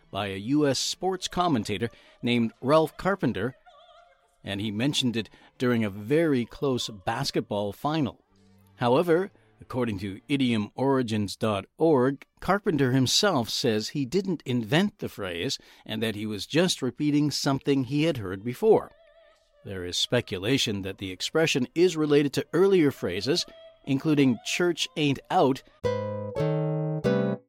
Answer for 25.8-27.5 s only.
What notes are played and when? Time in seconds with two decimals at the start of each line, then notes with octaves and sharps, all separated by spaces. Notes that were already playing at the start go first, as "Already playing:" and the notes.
25.84 G#2 B4 C5
26.36 D#3 A4 C#5
27.04 C3 G3 A3 C4 C#4 B4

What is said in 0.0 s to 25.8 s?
by a U.S. sports commentator named Ralph Carpenter, and he mentioned it during a very close basketball final. However, according to idiomorigins.org, Carpenter himself says he didn't invent the phrase and that he was just repeating something he had heard before. There is speculation that the expression is related to earlier phrases, including church ain't out